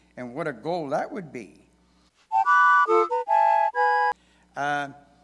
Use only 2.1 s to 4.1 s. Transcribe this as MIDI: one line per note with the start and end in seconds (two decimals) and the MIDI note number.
2.32 2.42 79
2.32 2.42 81
2.45 2.84 83
2.45 2.84 86
2.45 2.84 90
2.87 3.03 65
2.87 3.03 69
2.87 3.03 87
2.87 3.03 88
3.10 3.21 71
3.10 3.21 82
3.28 3.67 76
3.28 3.67 80
3.28 3.67 81
3.74 4.09 71
3.74 4.09 80
3.74 4.09 83
3.74 4.09 92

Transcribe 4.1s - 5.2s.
Uh,